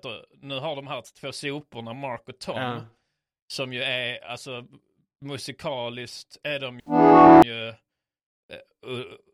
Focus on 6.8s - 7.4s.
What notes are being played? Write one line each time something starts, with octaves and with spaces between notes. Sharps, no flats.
E3 B3 D4
G#4
F#4
E4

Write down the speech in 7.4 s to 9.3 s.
ju eh, u-